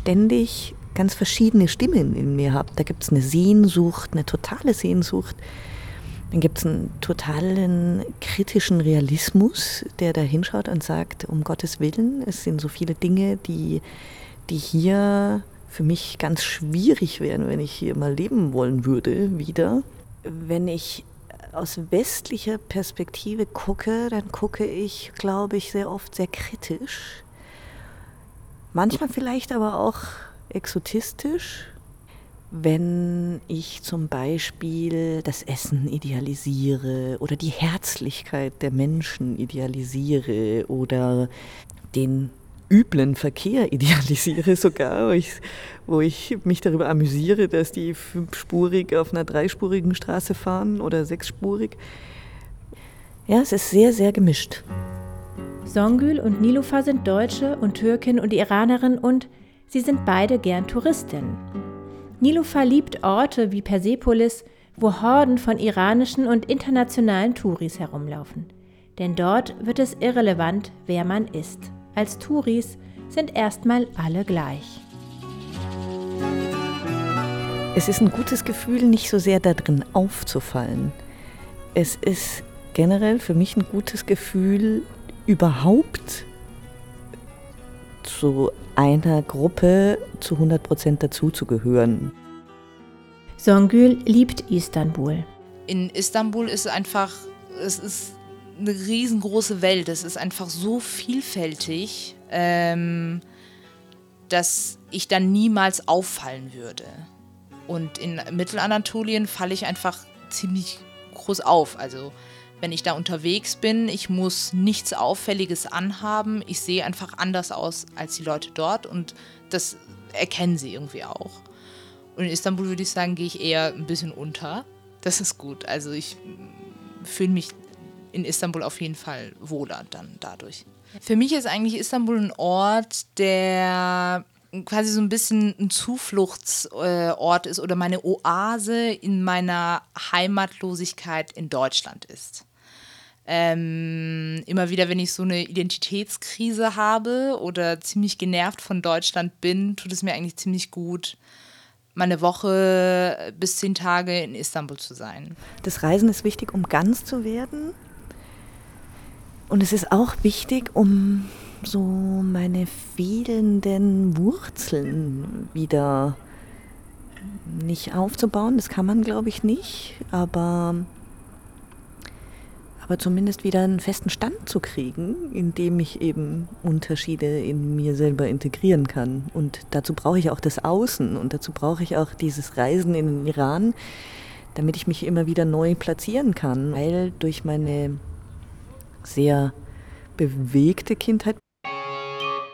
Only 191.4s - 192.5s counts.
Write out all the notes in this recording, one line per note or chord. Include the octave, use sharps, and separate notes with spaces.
G#4 C#5 G5
D6 D#7 G7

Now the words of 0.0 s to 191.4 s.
ständig ganz verschiedene Stimmen in mir habe. Da gibt es eine Sehnsucht, eine totale Sehnsucht. Dann gibt es einen totalen kritischen Realismus, der da hinschaut und sagt, um Gottes Willen, es sind so viele Dinge, die, die hier für mich ganz schwierig wären, wenn ich hier mal leben wollen würde, wieder. Wenn ich aus westlicher Perspektive gucke, dann gucke ich, glaube ich, sehr oft sehr kritisch. Manchmal vielleicht aber auch exotistisch, wenn ich zum Beispiel das Essen idealisiere oder die Herzlichkeit der Menschen idealisiere oder den üblen Verkehr idealisiere sogar, wo ich, wo ich mich darüber amüsiere, dass die fünfspurig auf einer dreispurigen Straße fahren oder sechsspurig. Ja, es ist sehr, sehr gemischt. Songül und Nilufa sind Deutsche und Türkin und Iranerin und Sie sind beide gern Touristinnen. Nilufa liebt Orte wie Persepolis, wo Horden von iranischen und internationalen Touris herumlaufen. Denn dort wird es irrelevant, wer man ist. Als Touris sind erstmal alle gleich. Es ist ein gutes Gefühl, nicht so sehr darin aufzufallen. Es ist generell für mich ein gutes Gefühl, überhaupt zu einer Gruppe zu 100 Prozent dazuzugehören. Songül liebt Istanbul. In Istanbul ist einfach, es ist eine riesengroße Welt. Es ist einfach so vielfältig, ähm, dass ich dann niemals auffallen würde. Und in Mittelanatolien falle ich einfach ziemlich groß auf. Also wenn ich da unterwegs bin, ich muss nichts Auffälliges anhaben. Ich sehe einfach anders aus als die Leute dort und das erkennen sie irgendwie auch. Und in Istanbul würde ich sagen, gehe ich eher ein bisschen unter. Das ist gut. Also ich fühle mich in Istanbul auf jeden Fall wohler dann dadurch. Für mich ist eigentlich Istanbul ein Ort, der quasi so ein bisschen ein Zufluchtsort ist oder meine Oase in meiner Heimatlosigkeit in Deutschland ist. Ähm, immer wieder, wenn ich so eine Identitätskrise habe oder ziemlich genervt von Deutschland bin, tut es mir eigentlich ziemlich gut, meine Woche bis zehn Tage in Istanbul zu sein. Das Reisen ist wichtig, um ganz zu werden. Und es ist auch wichtig, um so meine fehlenden Wurzeln wieder nicht aufzubauen. Das kann man, glaube ich, nicht, aber, aber zumindest wieder einen festen Stand zu kriegen, in dem ich eben Unterschiede in mir selber integrieren kann. Und dazu brauche ich auch das Außen und dazu brauche ich auch dieses Reisen in den Iran, damit ich mich immer wieder neu platzieren kann, weil durch meine sehr bewegte Kindheit